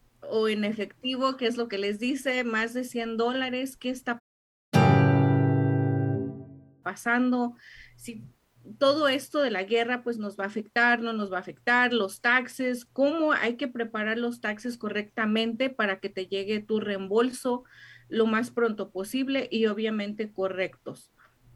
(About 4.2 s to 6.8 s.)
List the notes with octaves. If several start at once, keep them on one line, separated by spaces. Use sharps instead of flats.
F#2 A2 C#3 G4 B4